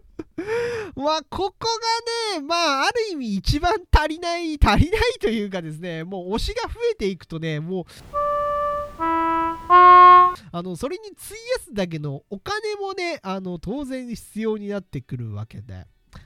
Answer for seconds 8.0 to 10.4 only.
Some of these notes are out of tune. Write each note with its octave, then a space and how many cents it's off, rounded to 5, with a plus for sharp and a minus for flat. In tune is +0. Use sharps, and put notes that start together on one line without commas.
D5 -10
E4 -5
F#4 -45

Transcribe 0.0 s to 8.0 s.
まあ、ここがね、まあ、ある意味一番足りない、足りないというかですね、もう推しが増えていくとね、もう、